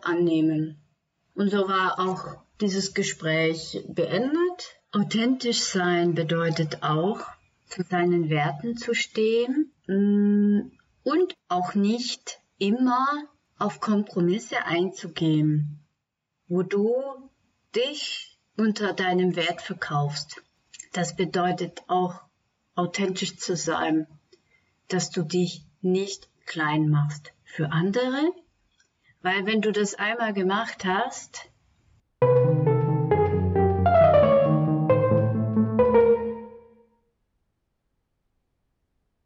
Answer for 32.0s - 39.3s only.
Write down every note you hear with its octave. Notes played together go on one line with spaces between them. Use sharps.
C3 B4
D#3
C3 A4
D#3
F#2 G#4
F#2
F#2 G4
F#2
F5
E5
D#3 D#5
D5
A3 C#5
D#3
D#3
A2 C5
A2
A3
A3
D#2 B4
A#4